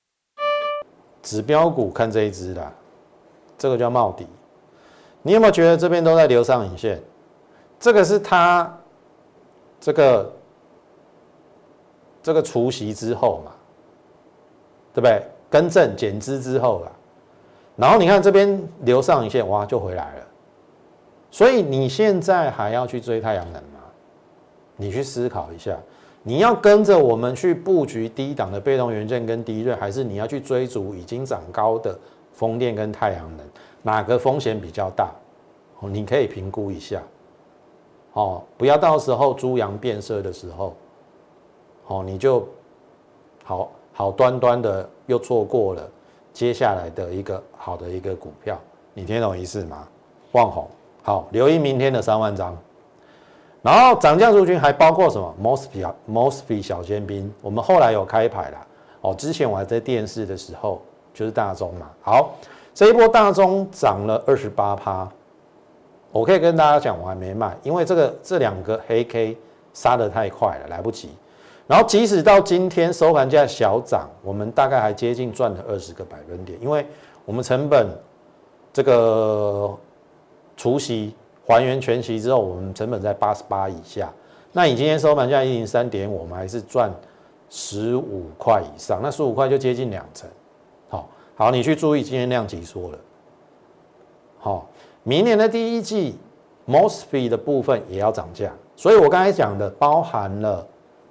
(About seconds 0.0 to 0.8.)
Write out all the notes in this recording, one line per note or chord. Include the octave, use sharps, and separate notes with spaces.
D5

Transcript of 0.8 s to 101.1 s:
指标股看这一只啦，这个叫茂迪，你有没有觉得这边都在留上影线？这个是它这个这个除息之后嘛，对不对？更正减资之后啦。然后你看这边留上影线，哇，就回来了。所以你现在还要去追太阳能吗？你去思考一下，你要跟着我们去布局低档的被动元件跟低润，还是你要去追逐已经涨高的风电跟太阳能？哪个风险比较大？哦，你可以评估一下。哦，不要到时候猪羊变色的时候，哦，你就好好端端的又错过了。接下来的一个好的一个股票，你听懂意思吗？望红好，留意明天的三万张。然后涨价族群还包括什么？Mosfet、Mosfet 小尖兵，我们后来有开牌了。哦，之前我还在电视的时候，就是大中嘛。好，这一波大中涨了二十八趴。我可以跟大家讲，我还没卖，因为这个这两个黑 K 杀得太快了，来不及。然后即使到今天收盘价小涨，我们大概还接近赚了二十个百分点，因为我们成本这个除息还原全息之后，我们成本在八十八以下。那你今天收盘价一零三点，我们还是赚十五块以上，那十五块就接近两成。好，你去注意今天量级说了。好，明年的第一季 Mosfet 的部分也要涨价，所以我刚才讲的包含了。